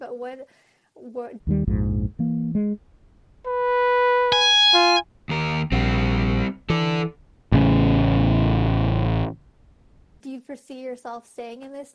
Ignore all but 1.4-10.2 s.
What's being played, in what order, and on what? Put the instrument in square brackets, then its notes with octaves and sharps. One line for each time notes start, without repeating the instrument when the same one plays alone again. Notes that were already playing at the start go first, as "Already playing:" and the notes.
[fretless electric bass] D#2 D#3 G3
A#1 F2 G#2 F3
E3 A#3
G#3
[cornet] B4
[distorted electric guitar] G#5
[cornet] F4
[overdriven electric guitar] D#2 A#4
[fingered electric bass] A#1 [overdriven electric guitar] G3 C4
[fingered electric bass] E3 [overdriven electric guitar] A4 D5
[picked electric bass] A1 C#3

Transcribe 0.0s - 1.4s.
but what, what